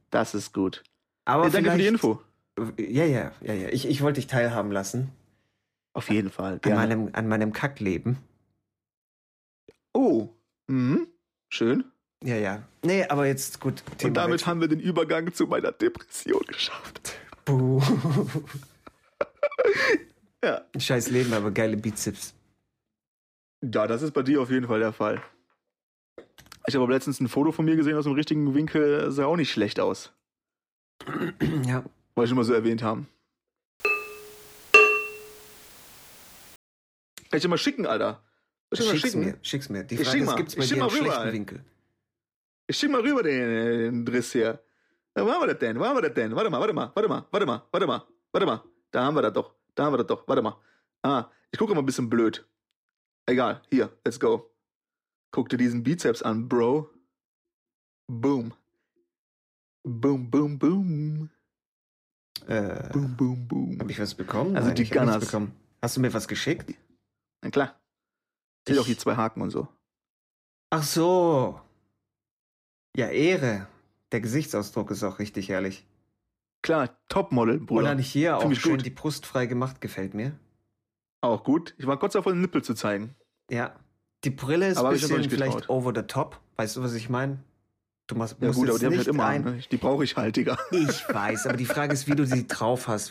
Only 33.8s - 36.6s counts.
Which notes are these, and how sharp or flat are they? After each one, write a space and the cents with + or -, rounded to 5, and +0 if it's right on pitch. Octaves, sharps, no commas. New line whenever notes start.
G#4 +20
G#4 +40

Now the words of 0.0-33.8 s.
Das ist gut. Aber danke für die Info. Ja, ja, ja, ja. Ich, ich wollte dich teilhaben lassen Auf jeden Fall. an Gerne. meinem, an meinem Kackleben. oh. Mhm. Schön. Ja, ja. Nee, aber jetzt gut. Und damit Wechsel. haben wir den Übergang zu meiner Depression geschafft. Buh. Ja. Scheiß Leben, aber geile Bizeps. Ja, das ist bei dir auf jeden Fall der Fall. Ich habe aber letztens ein Foto von mir gesehen aus dem richtigen Winkel, sah auch nicht schlecht aus. Ja. Wollte ich mal so erwähnt haben.